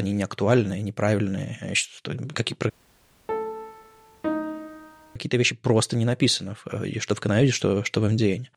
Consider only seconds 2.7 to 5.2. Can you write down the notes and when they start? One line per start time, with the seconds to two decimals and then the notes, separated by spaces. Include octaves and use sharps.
3.29 A4
4.24 D#4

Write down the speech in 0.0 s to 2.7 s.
они не актуальные, неправильные, что какие, про